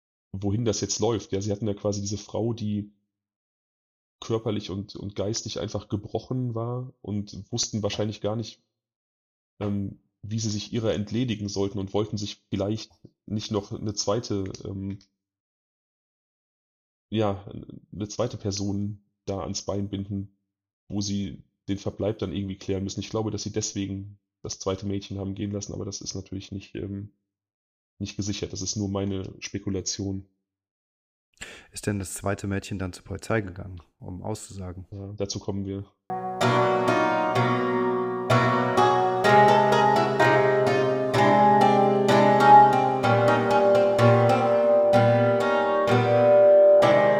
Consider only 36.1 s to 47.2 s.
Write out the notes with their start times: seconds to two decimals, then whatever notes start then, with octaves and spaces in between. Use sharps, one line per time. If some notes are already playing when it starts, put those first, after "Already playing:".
Already playing: B2 F#3
36.41 B2 F#3 A#3 D4 E4
36.88 D#4 F4
37.35 B2 F#3 A#3
38.30 B2 F#3 A#3 E4 F#4
38.77 F#4 G#4
39.24 C3 F3 G#3 G#4 A#4
39.48 A4 B4
39.72 G#4 A#4
39.96 E4 F#4
40.19 C3 F3 G#3 D#4 F4
40.67 D#4 F4
41.14 C3 F3 G#3 D4 E4
41.61 C4 D4
42.08 C3 F3 G#3 D4 E4
42.40 C#4 D#4
42.73 C4
43.03 A#2 G3 B3 C#4
43.28 C#4 D#4
43.51 C#4
43.75 C4
43.99 A#2 G3 B3 C#4
44.29 C4
44.93 A#2 G3 B3
45.40 C#4 D#4
45.87 A#2 G3 B3
46.82 C3 D#3 G#3 D4 E4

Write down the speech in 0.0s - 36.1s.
wohin das jetzt läuft. Ja, sie hatten ja quasi diese Frau, die körperlich und, und geistig einfach gebrochen war und wussten wahrscheinlich gar nicht, ähm, wie sie sich ihrer entledigen sollten und wollten sich vielleicht nicht noch eine zweite ähm, ja, eine zweite Person da ans Bein binden, wo sie den Verbleib dann irgendwie klären müssen. Ich glaube, dass sie deswegen das zweite Mädchen haben gehen lassen, aber das ist natürlich nicht, ähm, nicht gesichert. Das ist nur meine Spekulation. Ist denn das zweite Mädchen dann zur Polizei gegangen, um auszusagen? Ja, dazu kommen wir